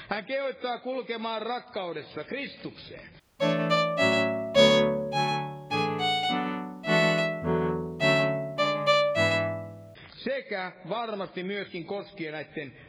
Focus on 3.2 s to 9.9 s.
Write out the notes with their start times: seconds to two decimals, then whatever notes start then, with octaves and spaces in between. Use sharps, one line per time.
3.40 E3 A3 D4 C#5
3.70 D5
3.98 A2 F#3 C#4 E5
4.55 D2 D3 F#3 B3 C#5
5.13 D3 F#3 A3 G#5
5.71 A2 E3 A3 D4 G#4 G#5
6.00 F#5
6.28 F#3 B3 D4 A4
6.86 E3 G#3 D4 F#4 A4 E5
7.43 E2 D3 F#3
8.01 D3 F#3 A3 C#4 E5
8.58 D3 G#3 D4 D5
8.87 D5
9.16 G#2 E3 B3 D4 E5